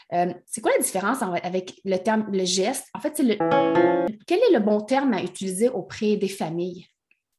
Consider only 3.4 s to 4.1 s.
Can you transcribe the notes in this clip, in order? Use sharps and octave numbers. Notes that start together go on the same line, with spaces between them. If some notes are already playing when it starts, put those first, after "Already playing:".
Already playing: E3
C#4
F3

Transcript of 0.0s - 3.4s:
Euh, c'est quoi la différence avec le terme le geste? En fait,